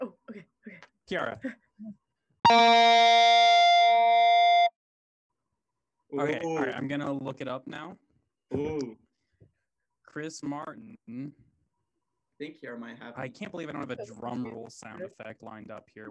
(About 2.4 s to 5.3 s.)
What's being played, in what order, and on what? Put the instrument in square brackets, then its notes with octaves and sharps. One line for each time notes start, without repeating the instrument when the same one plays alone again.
[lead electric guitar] F5 A#5